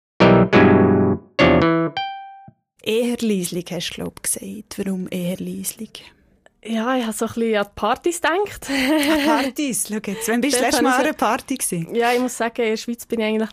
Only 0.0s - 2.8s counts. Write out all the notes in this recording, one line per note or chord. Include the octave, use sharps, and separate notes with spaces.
B1 E3 G3 A#4 D#5 E5
G2 B2 E3 F#3 G#3
E2 C3 F3 D4 C#5
E3
G5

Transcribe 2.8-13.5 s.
eher leislich hast du, glaube ich, gesagt. Warum eher leislich? Ja, ich habe so ein bisschen an die Partys gedacht. An Partys? Schau jetzt, wann bist du letztes Mal an einer Party gewesen? Ja, ich muss sagen, in der Schweiz bin ich eigentlich